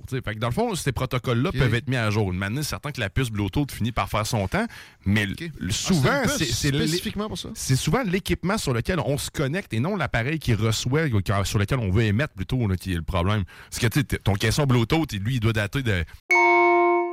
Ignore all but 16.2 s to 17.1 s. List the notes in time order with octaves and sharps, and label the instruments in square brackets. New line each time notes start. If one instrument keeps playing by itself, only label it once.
[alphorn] F4 [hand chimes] A#5 C#7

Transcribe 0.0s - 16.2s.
tu sais. Fait que dans le fond, ces protocoles-là peuvent être mis à jour. Maintenant, c'est certain que la puce Bluetooth finit par faire son temps, mais Ah, souvent, c'est spécifiquement pour ça. souvent l'équipement sur lequel on se connecte et non l'appareil qui reçoit, sur lequel on veut émettre plutôt, là, qui est le problème. Parce que tu sais, t- ton caisson Bluetooth, lui, il doit dater de.